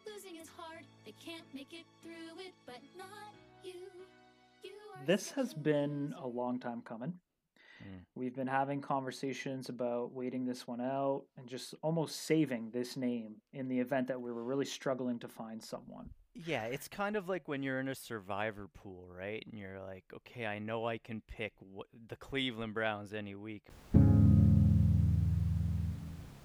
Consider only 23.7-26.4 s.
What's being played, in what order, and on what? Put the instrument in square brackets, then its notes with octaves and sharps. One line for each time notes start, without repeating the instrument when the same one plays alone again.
[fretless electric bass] E2 G#2 C#3 G#3